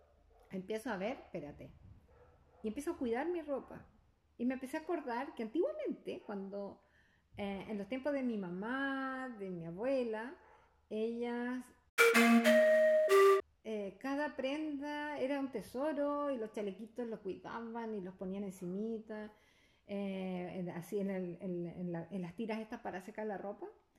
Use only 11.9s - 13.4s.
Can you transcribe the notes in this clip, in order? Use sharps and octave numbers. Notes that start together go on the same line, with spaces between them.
A#4
A#3
D#5
G4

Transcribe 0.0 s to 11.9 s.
Empiezo a ver, espérate, y empiezo a cuidar mi ropa. Y me empecé a acordar que antiguamente, cuando eh, en los tiempos de mi mamá, de mi abuela, ellas,